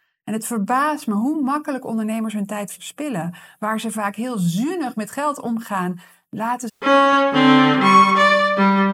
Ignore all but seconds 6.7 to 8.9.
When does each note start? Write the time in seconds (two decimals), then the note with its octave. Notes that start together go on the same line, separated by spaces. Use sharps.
6.82 C#4 C#5
7.33 D3 C4
7.80 G3 C#6
8.18 D5
8.57 G3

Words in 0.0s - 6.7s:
En het verbaast me hoe makkelijk ondernemers hun tijd verspillen. Waar ze vaak heel zuinig met geld omgaan, laten